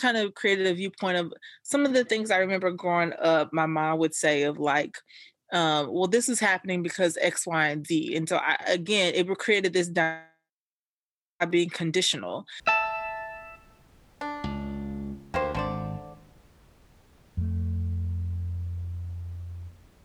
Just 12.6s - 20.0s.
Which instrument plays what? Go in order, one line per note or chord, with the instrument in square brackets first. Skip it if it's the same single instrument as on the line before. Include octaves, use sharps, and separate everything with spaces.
[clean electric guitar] E5 A5
[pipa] D4
[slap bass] C#2
[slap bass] D2 [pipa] A#3 G4 C5
[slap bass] G#1 [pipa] D3 C5 D5
[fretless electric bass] F2 A3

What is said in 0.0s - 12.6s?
kind of created a viewpoint of some of the things I remember growing up, my mom would say of like, um, well, this is happening because X, Y, and Z. And so I, again, it created this being conditional,